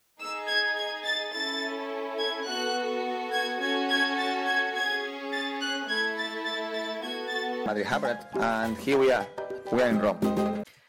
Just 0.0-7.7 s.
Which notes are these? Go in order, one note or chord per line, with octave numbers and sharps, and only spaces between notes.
D#4 G#4 E6
G#6
G#6
A6
C#4 E4 A4 A6
G#6
B3 F#4 A4 F#6
G#6
C#4 F#4 A4 G#6
G#6
A6
G#6
C#4 G#4 G#6
A6
F#6
A3 E4 A4 G#6
A6
A6
A6
B3 F#4 A4 G#6
A6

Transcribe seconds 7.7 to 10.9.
Madrid happened, and here we are. We are in Rome.